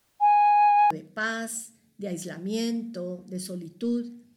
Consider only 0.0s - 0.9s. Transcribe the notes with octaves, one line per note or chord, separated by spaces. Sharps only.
G#5